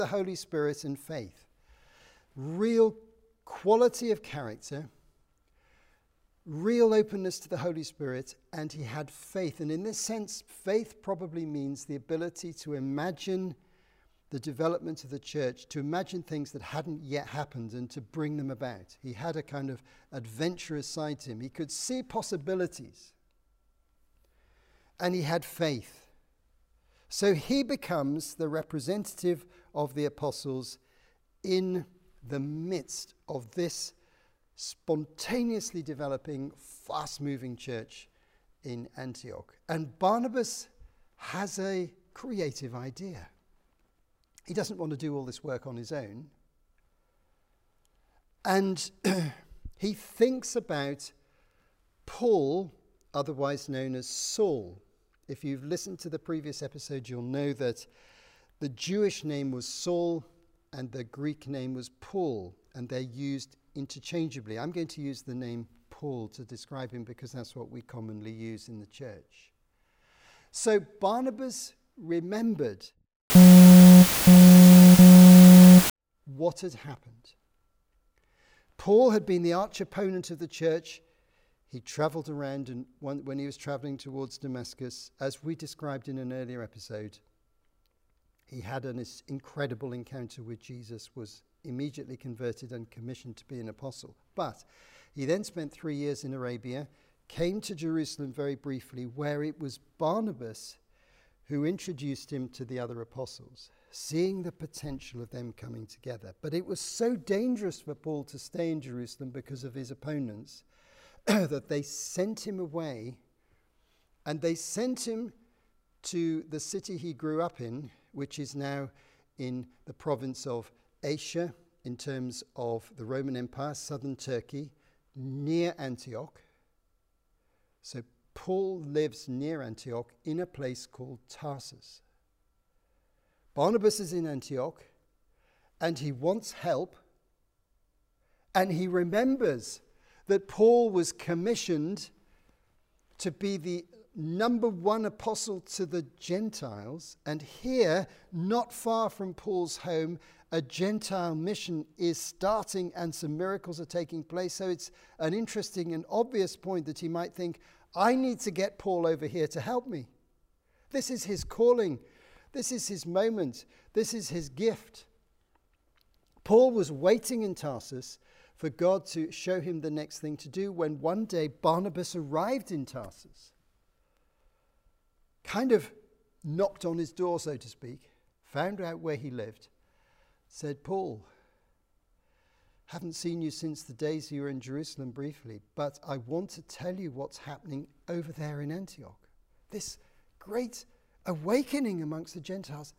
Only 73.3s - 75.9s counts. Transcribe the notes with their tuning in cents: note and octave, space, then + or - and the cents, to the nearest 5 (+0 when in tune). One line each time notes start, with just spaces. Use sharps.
F#3 -40
F#3 -45
F#3 -35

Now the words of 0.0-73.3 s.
the Holy Spirit and faith. Real quality of character, real openness to the Holy Spirit, and he had faith. And in this sense, faith probably means the ability to imagine the development of the church, to imagine things that hadn't yet happened and to bring them about. He had a kind of adventurous side to him. He could see possibilities. And he had faith. So he becomes the representative of the apostles in the midst of this spontaneously developing, fast moving church in Antioch. And Barnabas has a creative idea. He doesn't want to do all this work on his own. And he thinks about Paul, otherwise known as Saul. If you've listened to the previous episode, you'll know that the Jewish name was Saul and the Greek name was Paul, and they're used interchangeably. I'm going to use the name Paul to describe him because that's what we commonly use in the church. So Barnabas remembered